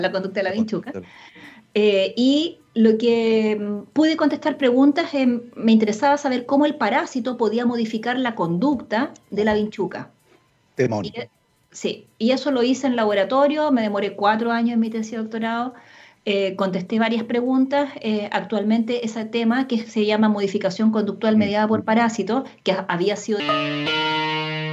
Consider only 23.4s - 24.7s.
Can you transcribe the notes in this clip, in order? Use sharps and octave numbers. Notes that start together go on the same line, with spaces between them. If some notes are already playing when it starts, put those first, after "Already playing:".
Already playing: D3
D#5 D#6
D#3 A#4 A#5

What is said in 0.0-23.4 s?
la conducta de la vinchuca. y lo que mm, pude contestar preguntas, me interesaba saber cómo el parásito podía modificar la conducta de la vinchuca. sí, y eso lo hice en laboratorio, me demoré cuatro años en mi tesis de doctorado. Eh, contesté varias preguntas. Eh, actualmente ese tema que se llama modificación conductual mediada por parásitos, que había sido